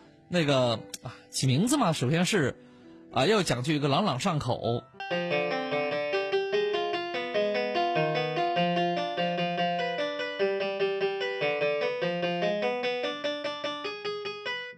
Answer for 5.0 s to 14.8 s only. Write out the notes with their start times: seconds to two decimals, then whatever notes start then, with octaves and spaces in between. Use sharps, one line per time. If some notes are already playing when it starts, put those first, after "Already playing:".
Already playing: G4
5.11 F3
5.31 D3
5.51 C4
5.72 D3
5.91 D3
6.13 G4
6.32 G4
6.53 G#3
6.74 F4
6.93 F4
7.14 B3
7.34 G#3
7.55 B3
7.75 F4
7.96 D#3
8.15 B3
8.37 F4
8.56 F3
8.76 F4
8.97 D4
9.17 F3
9.38 F3
9.58 F3
9.79 B4
9.98 D4
10.19 B4
10.40 G3
10.60 G3
10.80 G3
11.01 G3
11.21 B4
11.41 D3
11.61 D3
11.81 B3
12.02 F3
12.23 F3
12.42 G#3
12.62 B3
12.83 B3
13.03 D4
13.24 D4
13.44 D4
13.64 D4
13.85 G#4
14.05 G#4
14.25 G#4
14.46 B4